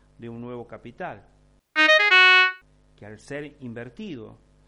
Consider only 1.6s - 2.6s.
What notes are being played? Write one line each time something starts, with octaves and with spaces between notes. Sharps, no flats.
D#4
D#5
G#4
F#4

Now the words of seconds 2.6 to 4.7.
que al ser invertido